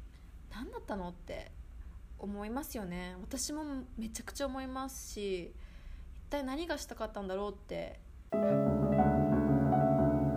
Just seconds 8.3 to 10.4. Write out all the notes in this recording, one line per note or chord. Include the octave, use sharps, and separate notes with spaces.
G#3 E5
D5
C#3 E5
D2
G#3 D5
E5
D2 F#5
D2
D2
C#3
D2 E5
F#5
C#3 E5
D2
C#3